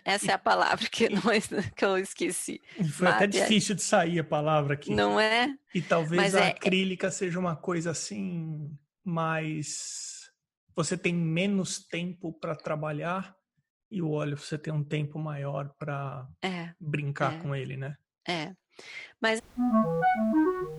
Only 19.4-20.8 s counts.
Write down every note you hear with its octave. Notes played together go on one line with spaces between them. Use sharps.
B3
A3
E3
F#5
A3
D#4
F#4
D#3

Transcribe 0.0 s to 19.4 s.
essa e, é a palavra que, não, que eu esqueci. Foi até difícil de sair a palavra aqui. Não é? E talvez Mas a é, acrílica seja uma coisa assim, mais. Você tem menos tempo para trabalhar e o óleo você tem um tempo maior para é, brincar é, com ele, né? É. Mas